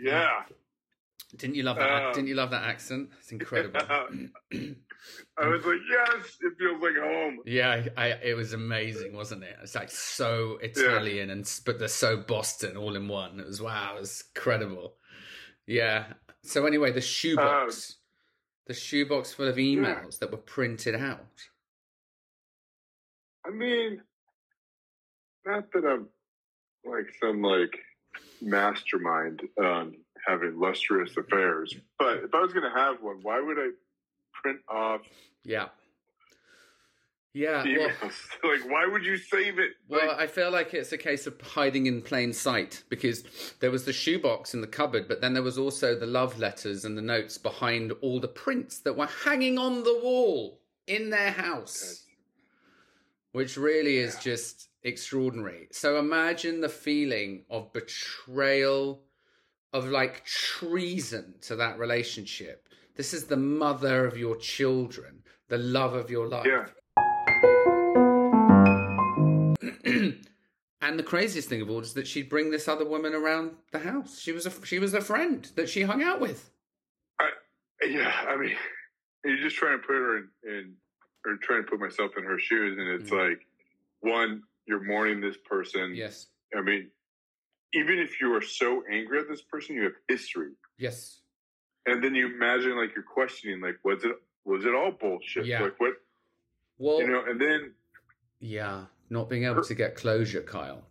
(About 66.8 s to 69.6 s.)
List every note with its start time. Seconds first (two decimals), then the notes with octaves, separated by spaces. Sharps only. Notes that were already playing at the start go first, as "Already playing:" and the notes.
66.97 G#5
67.27 C7
67.43 B4
67.66 F4
67.95 B3
68.33 A3
68.49 G2
68.66 D#7
68.98 C6
69.17 G#1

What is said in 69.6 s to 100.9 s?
yeah, And the craziest thing of all is that she'd bring this other woman around the house. She was a she was a friend that she hung out with. I, yeah. I mean, you're just trying to put her in, in or trying to put myself in her shoes, and it's Mhm. like, one, you're mourning this person. Yes, I mean, even if you are so angry at this person, you have history. yes, and then you imagine like you're questioning like was it was it all bullshit Yeah. like what well, you know and then yeah, not being able to get closure, Kyle.